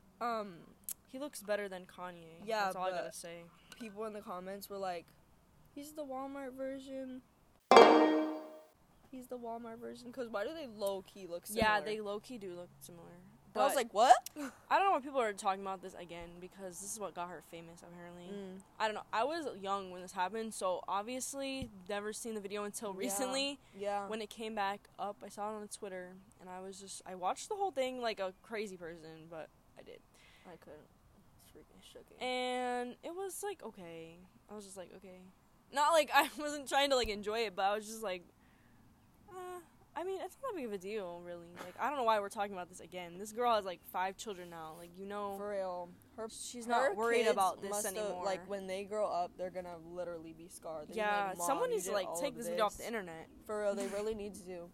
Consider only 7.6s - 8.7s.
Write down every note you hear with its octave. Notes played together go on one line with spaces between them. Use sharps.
C4
A#4
D#4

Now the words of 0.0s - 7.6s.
um. He looks better than Kanye. Yeah, that's all I gotta say. People in the comments were like, "He's the Walmart version."